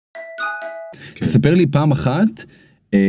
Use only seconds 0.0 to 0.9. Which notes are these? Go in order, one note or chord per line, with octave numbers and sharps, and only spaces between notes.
E5
G#5 D#6 F#6
E5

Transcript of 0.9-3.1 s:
כן. תספר לי פעם אחת